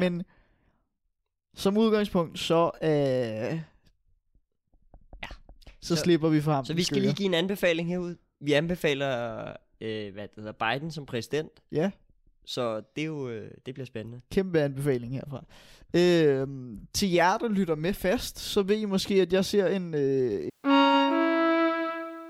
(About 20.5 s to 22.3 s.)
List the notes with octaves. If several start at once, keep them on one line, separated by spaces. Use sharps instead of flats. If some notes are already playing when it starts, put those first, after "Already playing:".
C#4 A#5
E4